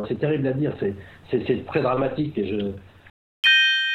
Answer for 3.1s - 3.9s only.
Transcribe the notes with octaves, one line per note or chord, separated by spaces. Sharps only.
G6 A#6 D#7 G7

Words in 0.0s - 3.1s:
C'est terrible à dire, c'est- très dramatique et